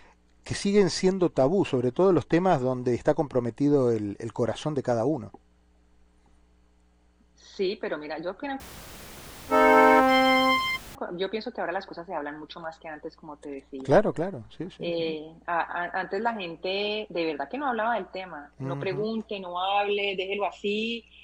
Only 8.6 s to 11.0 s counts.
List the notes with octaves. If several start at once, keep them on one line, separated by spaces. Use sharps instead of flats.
C4 D#4 A4
C6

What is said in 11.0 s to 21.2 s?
yo pienso que ahora las cosas se hablan mucho más que antes, como te decía. Claro, claro, sí, sí. Eh, antes la gente de verdad que no hablaba del tema. No pregunte, no hable, déjelo así,